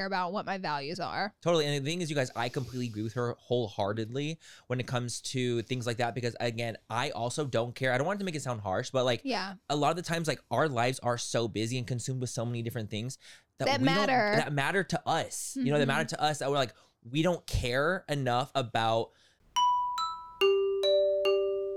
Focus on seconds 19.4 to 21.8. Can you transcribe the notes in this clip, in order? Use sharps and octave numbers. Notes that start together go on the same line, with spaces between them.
B5
E6
G4
D5
G4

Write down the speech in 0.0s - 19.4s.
about, what my values are. Totally. And the thing is, you guys, I completely agree with her wholeheartedly when it comes to things like that because, again, I also don't care. I don't want to make it sound harsh, but like Yeah. a lot of the times, like our lives are so busy and consumed with so many different things that, That we matter. that matter to us. You know, that Mhm. matter to us that we're like, we don't care enough about